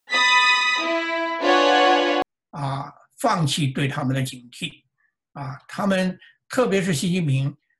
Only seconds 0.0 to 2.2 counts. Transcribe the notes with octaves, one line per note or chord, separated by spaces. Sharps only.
B5 D#6 A6 B6
E4
D4 F4 B4 C#5 F#5 G#5